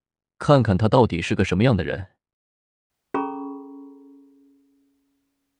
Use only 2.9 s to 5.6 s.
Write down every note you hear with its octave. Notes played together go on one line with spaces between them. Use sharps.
C#4 G#4 A4 A#5 B5 C#6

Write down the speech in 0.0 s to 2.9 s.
看看他到底是个什么样的人。